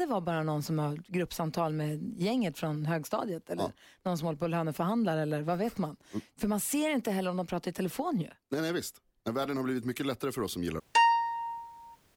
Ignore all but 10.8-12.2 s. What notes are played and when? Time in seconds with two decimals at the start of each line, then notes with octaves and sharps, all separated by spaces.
10.95 A#5